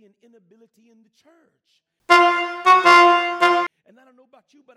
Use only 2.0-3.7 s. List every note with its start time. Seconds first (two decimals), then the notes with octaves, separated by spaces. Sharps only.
2.10 F4
2.66 F#4
2.85 F4
3.42 F4